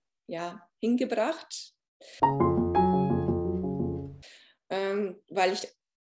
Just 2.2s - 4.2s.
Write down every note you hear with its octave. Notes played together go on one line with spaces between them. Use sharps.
C#3 A#5
F2 C6
F2
F#3 G#5
C#3
F2
F2
F#3
C#3
F2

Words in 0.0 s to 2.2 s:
ja, hingebracht,